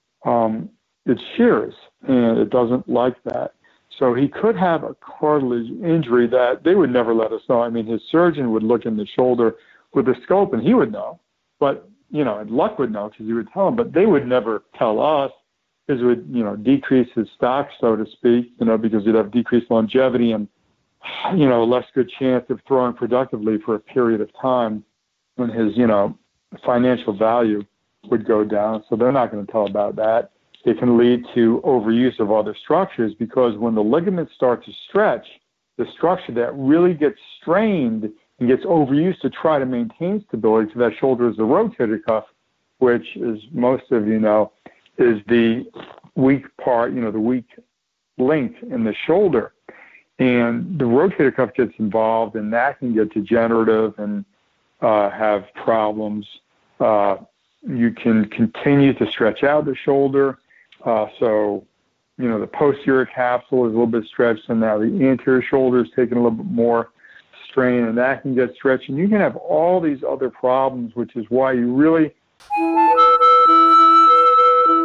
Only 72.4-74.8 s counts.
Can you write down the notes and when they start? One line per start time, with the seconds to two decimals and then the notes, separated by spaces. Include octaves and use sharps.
72.51 G#5
72.59 E4
72.73 A5
72.88 B4
72.96 E6
73.18 B4 E6
73.48 E4
73.78 E4
74.07 B4
74.37 B4
74.67 E4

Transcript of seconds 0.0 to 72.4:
um, it shears and it doesn't like that. So he could have a cartilage injury that they would never let us know. I mean, his surgeon would look in the shoulder with a scope and he would know. But, you know, and Luck would know because he would tell him, but they would never tell us it would, you know, decrease his stock, so to speak, you know, because he'd have decreased longevity and, you know, less good chance of throwing productively for a period of time when his, you know, financial value would go down. So they're not going to tell about that. It can lead to overuse of other structures because when the ligaments start to stretch, the structure that really gets strained and gets overused to try to maintain stability to that shoulder is the rotator cuff, which, as most of you know, is the weak part, you know, the weak link in the shoulder. And the rotator cuff gets involved, and that can get degenerative and uh, have problems. Uh, you can continue to stretch out the shoulder. Uh, so, you know, the posterior capsule is a little bit stretched, and now the anterior shoulder is taking a little bit more strain, and that can get stretched. And you can have all these other problems, which is why you really